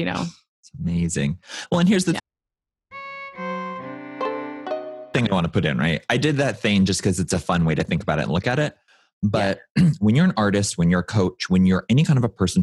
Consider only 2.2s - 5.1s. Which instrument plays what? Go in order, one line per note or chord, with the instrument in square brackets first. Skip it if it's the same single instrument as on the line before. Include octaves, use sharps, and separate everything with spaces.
[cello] C#5
F#3 C5
C3 D4
[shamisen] A4 C5
F#4 D#5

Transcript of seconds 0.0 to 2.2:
You know? It's amazing. Well, and here's the Yeah.